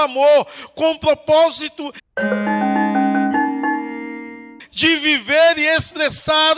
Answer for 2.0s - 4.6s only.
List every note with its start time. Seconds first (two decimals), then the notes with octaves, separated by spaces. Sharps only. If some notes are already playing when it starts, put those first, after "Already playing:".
2.17 G#3 C#5
2.32 C5
2.47 D#4
2.61 C#4
2.76 D#4
2.95 C#4
3.15 C#4
3.34 A#3 D#4
3.63 D#4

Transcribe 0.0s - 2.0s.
amor, com o propósito